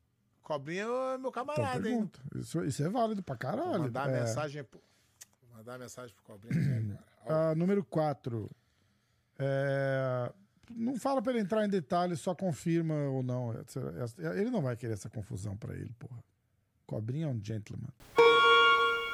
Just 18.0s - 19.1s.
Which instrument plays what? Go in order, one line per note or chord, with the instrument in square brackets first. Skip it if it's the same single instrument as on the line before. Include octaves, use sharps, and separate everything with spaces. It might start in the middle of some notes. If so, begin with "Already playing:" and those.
[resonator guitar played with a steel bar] A#4 [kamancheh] C#6 [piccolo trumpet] F6